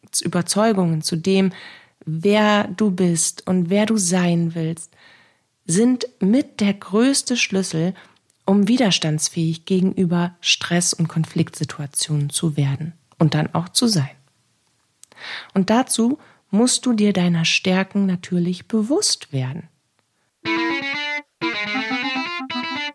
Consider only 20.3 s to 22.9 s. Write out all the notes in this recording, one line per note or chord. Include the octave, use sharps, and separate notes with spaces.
A3 E4
A#3
C#4
C#4
D4
A#3 E4
G#3
G#3
C4
A3
B3 C4
C4 C#4
C4 E4
F4
C4
E4
B3
E4
C4
D4